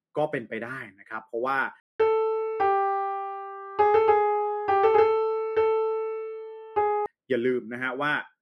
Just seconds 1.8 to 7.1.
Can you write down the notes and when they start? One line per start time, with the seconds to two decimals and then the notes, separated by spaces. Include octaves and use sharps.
2.00 A4
2.60 G4
3.79 G#4
3.94 A4
4.08 G#4
4.68 G4
4.83 A4
4.94 G#4
4.98 A4
5.57 A4
6.76 G#4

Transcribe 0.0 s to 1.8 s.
ก็เป็นไปได้นะครับ เพราะว่า